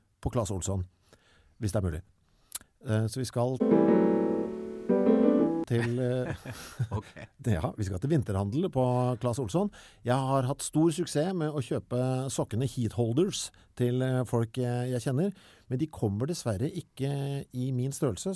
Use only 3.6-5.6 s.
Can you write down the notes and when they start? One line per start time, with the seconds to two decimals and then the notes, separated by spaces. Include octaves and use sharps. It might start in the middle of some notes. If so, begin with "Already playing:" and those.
Already playing: G3 A3 B3 C4
3.71 E3 G3
3.87 F#3 A3
4.89 G3 B3
5.06 A3 C4
5.22 B3 D4
5.39 E3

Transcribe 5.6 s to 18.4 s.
til okay. Ja, vi skal til vinterhandel på Claes Olsson. Jeg har hatt stor suksess med å kjøpe sokkene heat holders til eh, folk jeg kjenner, men de kommer dessverre ikke i min størrelse,